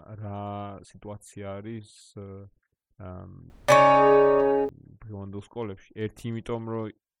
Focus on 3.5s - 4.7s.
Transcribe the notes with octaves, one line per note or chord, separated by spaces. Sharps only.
C#3 C#4 D#4 D5 C#6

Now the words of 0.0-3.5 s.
რა სიტუაცია არის აა